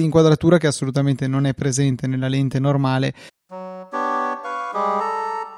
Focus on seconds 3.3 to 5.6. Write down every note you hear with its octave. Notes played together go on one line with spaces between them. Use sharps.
F#3
B3 D4 G4 C#5
B4 F5 C#6
G3 G#3 G4 G#4
A4 A#5